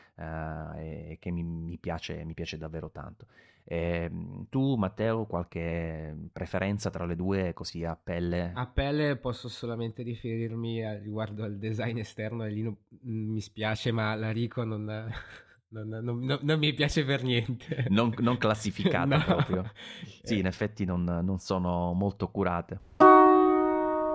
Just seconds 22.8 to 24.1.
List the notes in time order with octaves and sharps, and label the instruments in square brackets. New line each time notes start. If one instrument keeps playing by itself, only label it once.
[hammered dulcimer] D#4 F#4